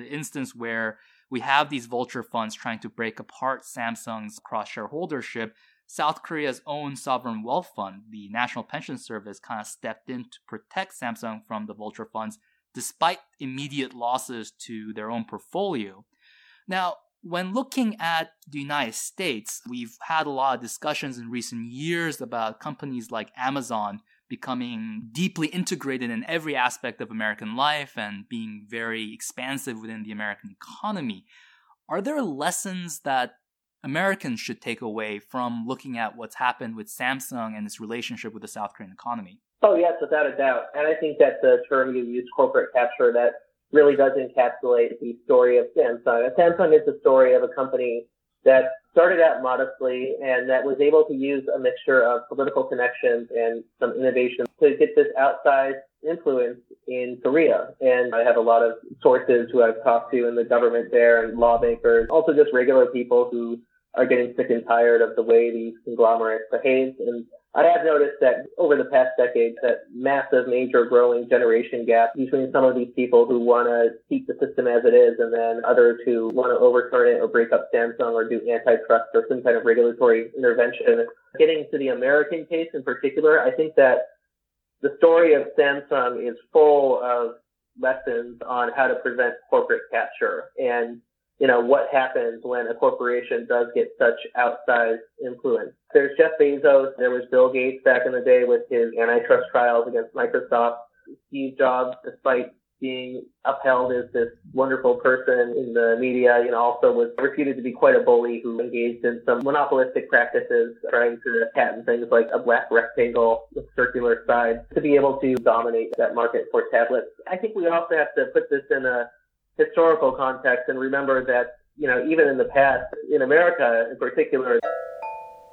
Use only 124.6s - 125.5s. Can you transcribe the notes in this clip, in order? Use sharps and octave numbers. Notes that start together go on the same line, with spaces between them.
B4 C5 D5 E5 F5
A5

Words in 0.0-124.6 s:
the instance where we have these vulture funds trying to break apart Samsung's cross shareholdership. South Korea's own sovereign wealth fund, the National Pension Service, kind of stepped in to protect Samsung from the vulture funds despite immediate losses to their own portfolio. Now, when looking at the United States, we've had a lot of discussions in recent years about companies like Amazon becoming deeply integrated in every aspect of American life and being very expansive within the American economy. Are there lessons that Americans should take away from looking at what's happened with Samsung and its relationship with the South Korean economy? Oh, yes, without a doubt. And I think that the term you use, corporate capture, that really does encapsulate the story of Samsung. Samsung is the story of a company that started out modestly and that was able to use a mixture of political connections and some innovation to get this outsized influence in Korea. And I have a lot of sources who I've talked to in the government there and lawmakers, also just regular people who are getting sick and tired of the way these conglomerates behave. And I have noticed that over the past decade, that massive, major growing generation gap between some of these people who want to keep the system as it is and then others who want to overturn it or break up Samsung or do antitrust or some kind of regulatory intervention. Getting to the American case in particular, I think that the story of Samsung is full of lessons on how to prevent corporate capture and you know, what happens when a corporation does get such outsized influence. There's Jeff Bezos. There was Bill Gates back in the day with his antitrust trials against Microsoft. Steve Jobs, despite being upheld as this wonderful person in the media, you know, also was reputed to be quite a bully who engaged in some monopolistic practices, trying to patent things like a black rectangle with circular sides to be able to dominate that market for tablets. I think we also have to put this in a historical context and remember that, you know, even in the past, in America in particular,